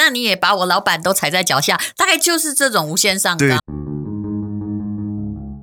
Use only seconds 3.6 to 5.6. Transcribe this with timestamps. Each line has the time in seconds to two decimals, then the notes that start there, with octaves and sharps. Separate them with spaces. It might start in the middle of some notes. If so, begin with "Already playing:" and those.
3.68 D2
3.87 D2
4.06 G#2
4.24 G#2
4.43 G#2
4.61 G#2
4.80 G#2
4.98 G#2
5.18 C#2
5.36 C#2